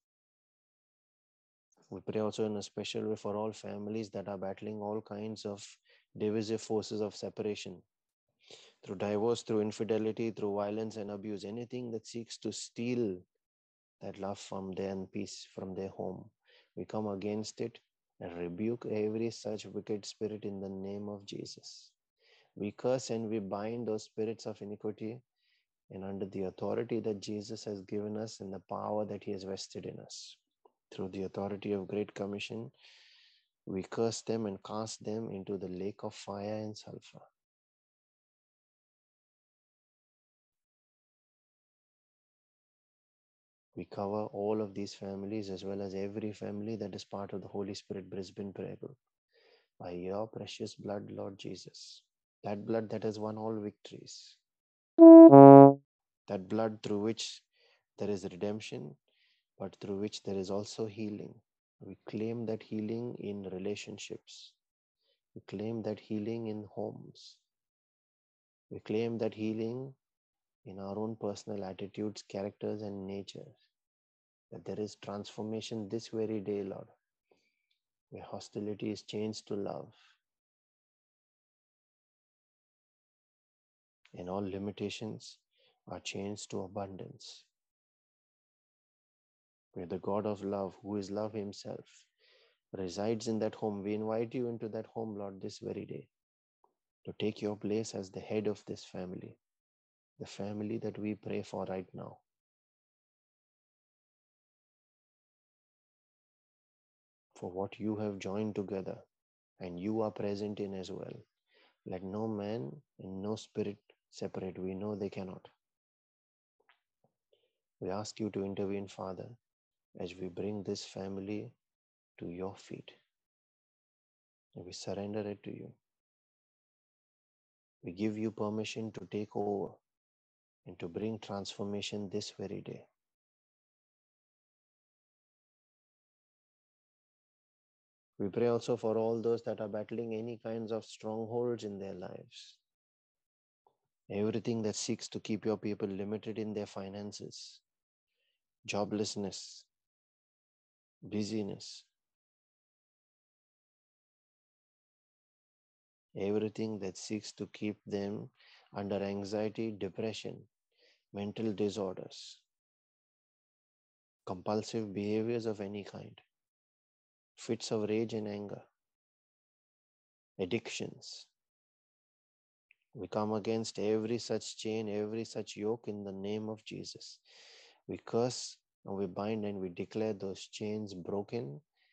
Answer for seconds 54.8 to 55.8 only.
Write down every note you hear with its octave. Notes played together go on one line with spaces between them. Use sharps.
E4
C#3